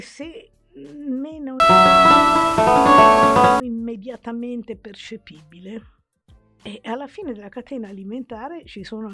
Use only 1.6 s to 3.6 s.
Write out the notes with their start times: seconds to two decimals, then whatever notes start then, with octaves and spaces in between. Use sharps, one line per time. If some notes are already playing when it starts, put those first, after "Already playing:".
Already playing: E5
1.69 F#3
1.85 C#4
2.05 E4
2.10 D4
2.35 E4
2.58 A3
2.67 B3
2.76 C#4
2.86 D4 C#5
2.98 A3
3.23 C#4
3.36 B3
3.44 C#4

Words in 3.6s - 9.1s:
immediatamente percepibile. E alla fine della catena alimentare ci sono